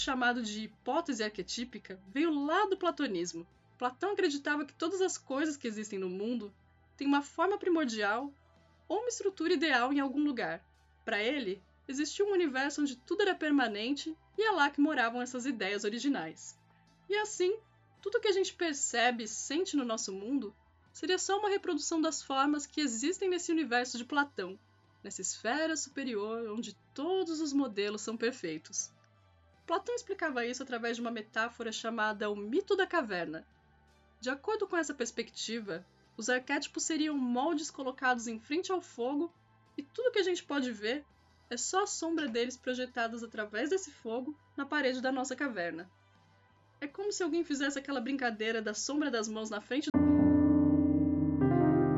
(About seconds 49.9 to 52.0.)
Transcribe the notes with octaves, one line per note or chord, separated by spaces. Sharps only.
F2 D4
F2
D#3
D#3
D#3
D#3
C3 G4
F4
D#3 D#4
F4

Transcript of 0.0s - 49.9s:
chamado de hipótese arquetípica veio lá do platonismo. Platão acreditava que todas as coisas que existem no mundo têm uma forma primordial ou uma estrutura ideal em algum lugar, para ele, existia um universo onde tudo era permanente e é lá que moravam essas ideias originais. E assim, tudo que a gente percebe e sente no nosso mundo seria só uma reprodução das formas que existem nesse universo de Platão, nessa esfera superior onde todos os modelos são perfeitos. Platão explicava isso através de uma metáfora chamada o mito da caverna. De acordo com essa perspectiva, os arquétipos seriam moldes colocados em frente ao fogo e tudo que a gente pode ver é só a sombra deles projetadas através desse fogo na parede da nossa caverna. É como se alguém fizesse aquela brincadeira da sombra das mãos na frente